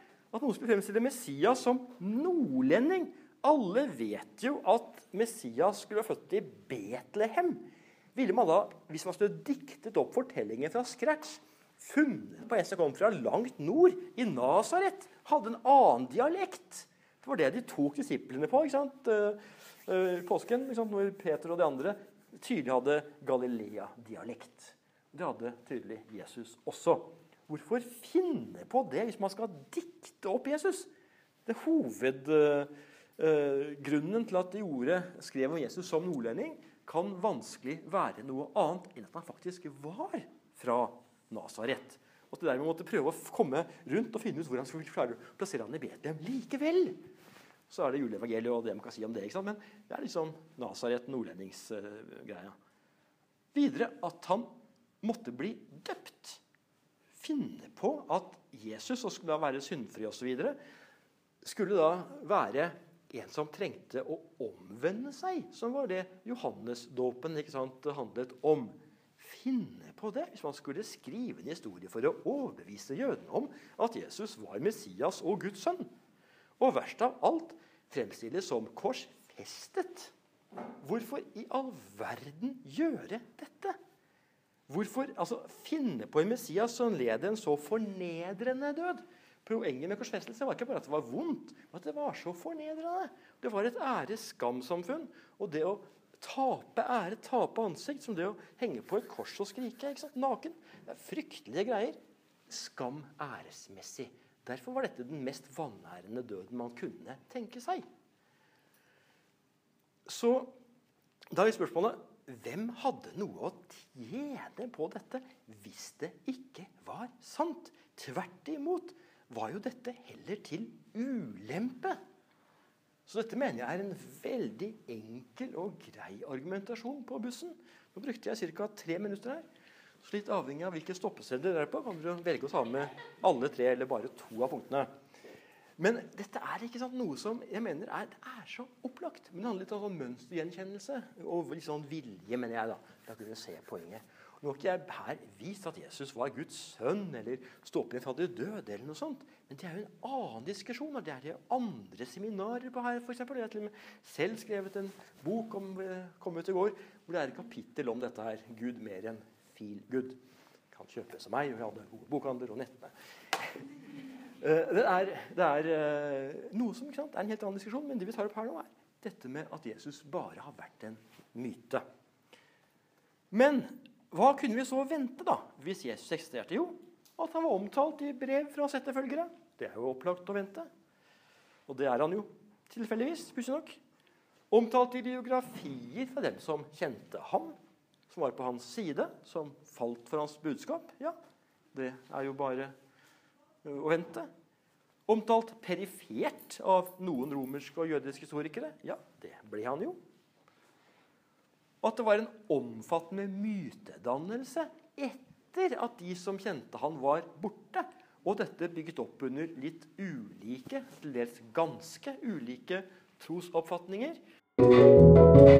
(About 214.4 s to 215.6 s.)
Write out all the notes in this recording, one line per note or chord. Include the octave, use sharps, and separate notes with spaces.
B2 F#4 B4
G#4 C#5
E2
B4 E5
C#3 G#4 C#5